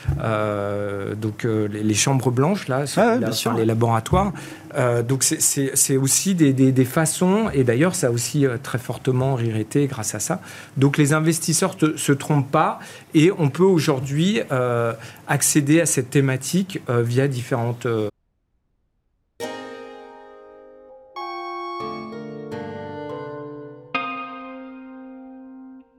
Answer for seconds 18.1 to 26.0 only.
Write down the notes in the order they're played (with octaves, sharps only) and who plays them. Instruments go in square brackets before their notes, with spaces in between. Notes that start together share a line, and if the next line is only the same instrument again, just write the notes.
[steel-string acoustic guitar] C4 D#4 G#4 A#4
[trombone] F4 [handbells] G5 G#5 [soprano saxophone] C#6
[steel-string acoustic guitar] F2 D3 [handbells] A3 D6
[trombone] D3 [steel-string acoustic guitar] A#4
[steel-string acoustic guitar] G2 B2 A#3 [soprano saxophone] D4
[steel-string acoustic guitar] C3 [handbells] B4 C6
[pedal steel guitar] C4 A#4 C5 F5 D#6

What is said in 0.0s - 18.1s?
donc les, chambres blanches, là, sur, les laboratoires. Euh, donc c'est aussi des, façons, et d'ailleurs ça a aussi euh, très fortement ririté grâce à ça. Donc les investisseurs ne se trompent pas, et on peut aujourd'hui euh, accéder à cette thématique via différentes